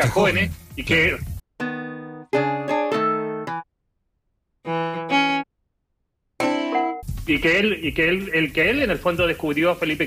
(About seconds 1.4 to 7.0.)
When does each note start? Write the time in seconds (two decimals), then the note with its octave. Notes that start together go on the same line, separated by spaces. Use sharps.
1.60 D#3 B3
2.33 C#3 D4 G#4
2.68 D4 G#4 C#5
2.92 D#3 A3 D#4 A4
3.47 E3
4.66 E3
5.10 C#4
6.40 C4 D4 E4 G5
6.72 A#4 F#5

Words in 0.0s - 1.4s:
Cajones, y que